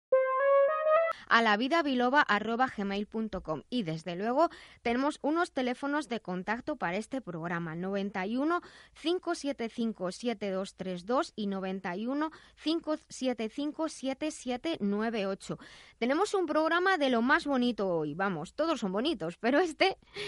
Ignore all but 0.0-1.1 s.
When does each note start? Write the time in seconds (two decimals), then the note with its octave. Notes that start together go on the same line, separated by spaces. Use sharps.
0.12 C5
0.40 C#5
0.68 D#5
0.86 D#5
0.96 E5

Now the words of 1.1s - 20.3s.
a la Y desde luego tenemos unos teléfonos de contacto para este programa, 91 575 7232 y 91 575 7798. Tenemos un programa de lo más bonito hoy, vamos, todos son bonitos, pero este